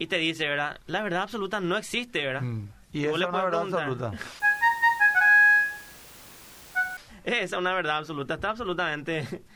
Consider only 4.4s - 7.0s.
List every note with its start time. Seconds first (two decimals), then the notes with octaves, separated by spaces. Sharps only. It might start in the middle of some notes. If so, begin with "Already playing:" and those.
4.43 G#5
4.62 A#5
4.83 A#5
5.01 G#5
5.16 F#5
5.21 G#5
6.76 F#5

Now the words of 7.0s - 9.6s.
Esa es una verdad absoluta. Está absolutamente